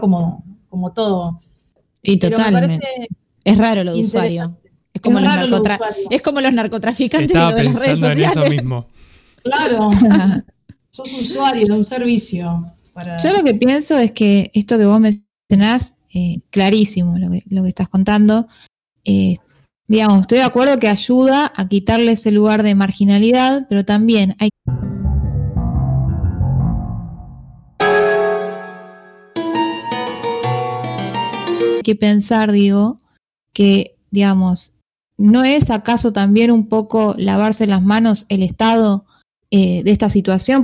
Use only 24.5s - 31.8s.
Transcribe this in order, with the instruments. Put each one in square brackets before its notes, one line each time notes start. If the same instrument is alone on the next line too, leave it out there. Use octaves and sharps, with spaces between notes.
[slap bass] B2
G3
C#2
G2
A#1
C2
E2
F2
F1
A1
[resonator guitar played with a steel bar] F#3 A3 G#4 C#5 G5
[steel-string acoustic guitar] E4
A#5
B3
F#2
A#4
B2
E4
G3
A#5
G4
F4
A#4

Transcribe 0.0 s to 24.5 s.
Como, como todo. Y totalmente. Es raro lo de usuario. Es como, los es como, los narcotraficantes de las redes sociales. En eso mismo. Claro. Sos usuario de un servicio. Yo lo que pienso es que esto que vos mencionás, eh, clarísimo lo que, lo que estás contando, eh, digamos, estoy de acuerdo que ayuda a quitarle ese lugar de marginalidad, pero también hay